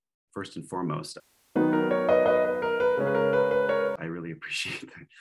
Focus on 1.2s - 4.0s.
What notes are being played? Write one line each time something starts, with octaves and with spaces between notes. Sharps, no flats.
D#3 F#3 B3 D#4 B4
A#4
A#4 C#5
B4 D#5
B4 D#5
B4
A#4
B4
C#3 G#3 C#4
B4
A#4
B4
B4
A#4 C#5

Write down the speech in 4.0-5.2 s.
I really appreciate